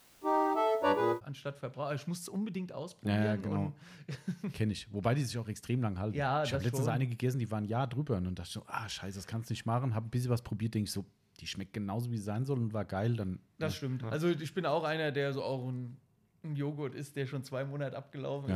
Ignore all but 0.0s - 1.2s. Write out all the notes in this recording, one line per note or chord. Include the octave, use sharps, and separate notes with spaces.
D#4 G4
A4 E5
G2 D4 B4 C#5 D5 A#5
A#2 G#4 B4